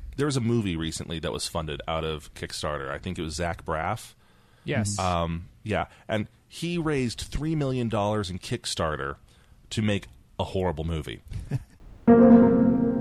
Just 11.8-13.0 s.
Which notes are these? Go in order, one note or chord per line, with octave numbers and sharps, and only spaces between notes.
A#3
C4
A#3
A#3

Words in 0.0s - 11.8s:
there was a movie recently that was funded out of Kickstarter. I think it was Zach Braff. Yes. Um, yeah, and he raised three million dollars in Kickstarter to make a horrible movie.